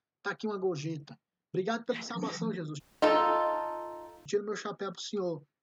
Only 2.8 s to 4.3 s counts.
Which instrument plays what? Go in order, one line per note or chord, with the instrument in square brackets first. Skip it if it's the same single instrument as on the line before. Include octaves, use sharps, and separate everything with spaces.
[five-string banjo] D#4 F4 A4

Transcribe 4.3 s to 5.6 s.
Tira meu chapéu para o Senhor.